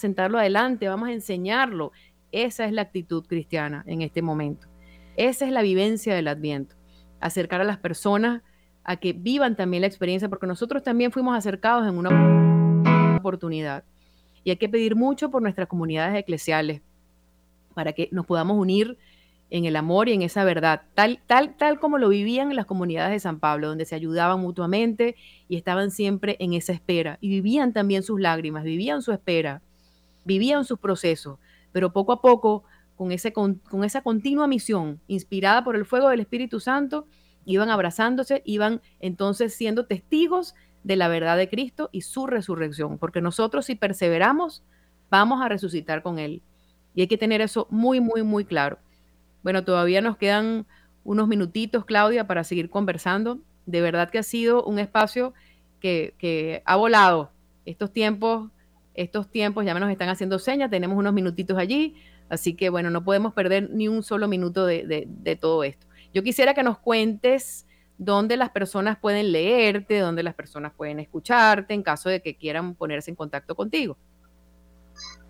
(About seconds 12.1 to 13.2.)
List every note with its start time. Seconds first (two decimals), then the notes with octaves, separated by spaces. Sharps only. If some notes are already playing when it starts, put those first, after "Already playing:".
Already playing: E3 G#3 C#4
12.85 E3 G#3 B3 E4